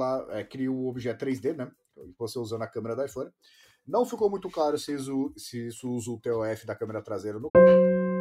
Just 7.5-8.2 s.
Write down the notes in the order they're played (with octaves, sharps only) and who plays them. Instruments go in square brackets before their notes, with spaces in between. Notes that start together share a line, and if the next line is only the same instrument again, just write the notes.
[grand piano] F#3 C5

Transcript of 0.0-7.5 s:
lá, é, cria o um objeto 3D, né? Você usa na câmera do iPhone. Não ficou muito claro se isso, se isso usa o TOF da câmera traseira, no